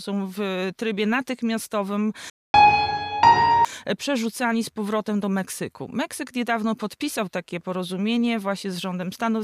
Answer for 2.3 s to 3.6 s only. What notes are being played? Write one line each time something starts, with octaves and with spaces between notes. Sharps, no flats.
G#5
A#5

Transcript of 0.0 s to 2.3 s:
są w trybie natychmiastowym